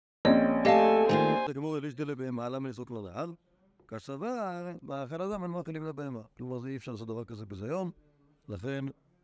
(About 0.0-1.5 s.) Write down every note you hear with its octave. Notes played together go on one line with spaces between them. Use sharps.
A#1 C4 C#4 C#5 D#5
A3 G4 A4 D#5 F5 G#5 A5
D#3 A3 F4 C5 G#5